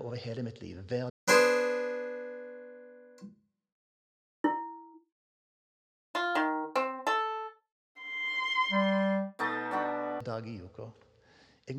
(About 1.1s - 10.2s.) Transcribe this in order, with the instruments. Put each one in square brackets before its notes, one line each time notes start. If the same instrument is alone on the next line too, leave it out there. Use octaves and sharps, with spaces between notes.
[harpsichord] B3 D4 G#4 C5
[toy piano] E4
[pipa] F4
D#3
C4
A4
[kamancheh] C6
[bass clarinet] G3
[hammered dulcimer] B2 A3 D#4 A5
D4 F#4 B5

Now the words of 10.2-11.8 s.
dag i uka. Jeg